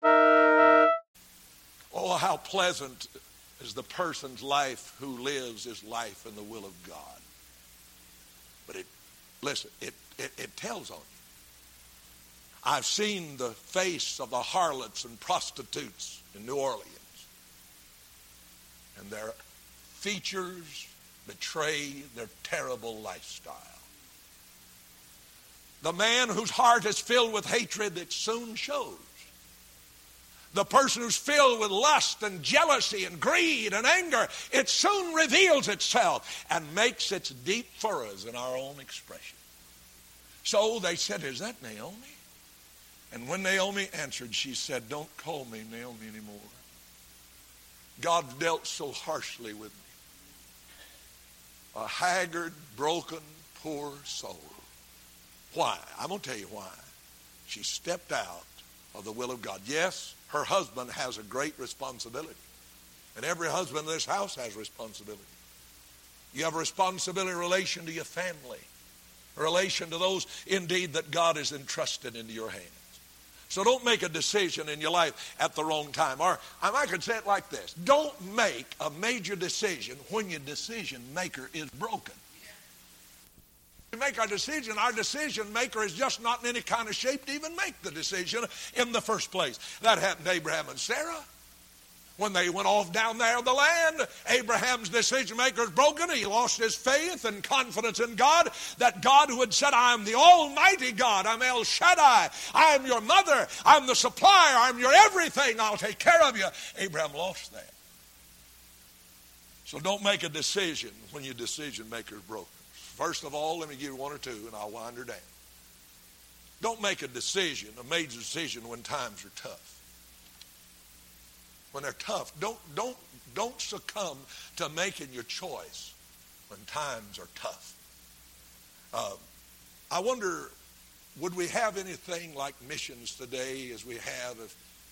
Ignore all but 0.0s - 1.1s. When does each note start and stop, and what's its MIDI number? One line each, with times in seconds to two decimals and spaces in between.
0.04 0.83 63
0.04 0.83 70
0.04 0.52 76
0.58 0.94 76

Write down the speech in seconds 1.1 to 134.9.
Oh, how pleasant is the person's life who lives his life in the will of God. But it, listen, it, it, it tells on you. I've seen the face of the harlots and prostitutes in New Orleans. And their features betray their terrible lifestyle. The man whose heart is filled with hatred, it soon shows the person who's filled with lust and jealousy and greed and anger, it soon reveals itself and makes its deep furrows in our own expression. So they said, Is that Naomi? And when Naomi answered, she said, Don't call me Naomi anymore. God dealt so harshly with me. A haggard, broken, poor soul. Why? I'm going to tell you why. She stepped out of the will of God. Yes, her husband has a great responsibility. And every husband in this house has responsibility. You have a responsibility in relation to your family, relation to those indeed that God has entrusted into your hands. So don't make a decision in your life at the wrong time. Or um, I could say it like this don't make a major decision when your decision maker is broken. We make our decision, our decision maker is just not in any kind of shape to even make the decision in the first place. That happened to Abraham and Sarah. When they went off down there the land, Abraham's decision maker is broken. He lost his faith and confidence in God that God who had said, I am the Almighty God, I'm El Shaddai, I am your mother, I'm the supplier, I'm your everything, I'll take care of you. Abraham lost that. So don't make a decision when your decision maker is broken. First of all, let me give you one or two and I'll wind her down. Don't make a decision, a major decision, when times are tough. When they're tough, don't, don't, don't succumb to making your choice when times are tough. Uh, I wonder, would we have anything like missions today as we have if